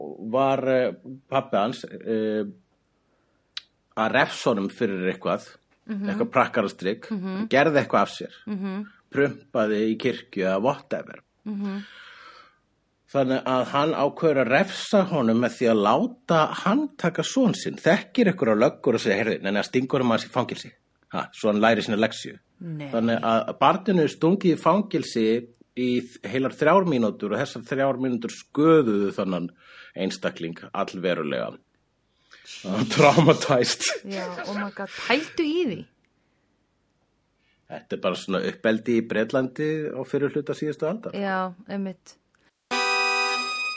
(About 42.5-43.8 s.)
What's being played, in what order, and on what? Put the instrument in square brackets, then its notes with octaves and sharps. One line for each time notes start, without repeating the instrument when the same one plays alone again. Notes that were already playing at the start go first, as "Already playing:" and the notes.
[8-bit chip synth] B3 G4 B5 [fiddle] D#6